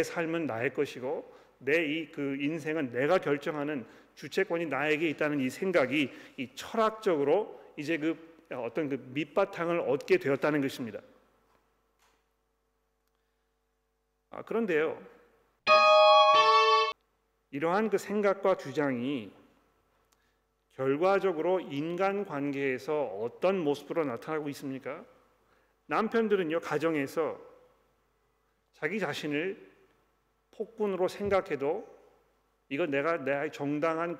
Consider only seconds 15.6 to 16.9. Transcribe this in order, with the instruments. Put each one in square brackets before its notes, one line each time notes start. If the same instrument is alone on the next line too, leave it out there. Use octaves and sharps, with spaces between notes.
[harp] D#5 [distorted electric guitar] G#5 [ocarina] C#6
[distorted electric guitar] A4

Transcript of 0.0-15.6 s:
삶은 나의 것이고 내이그 인생은 내가 결정하는 주체권이 나에게 있다는 이 생각이 이 철학적으로 이제 그 어떤 그 밑바탕을 얻게 되었다는 것입니다. 아, 그런데요,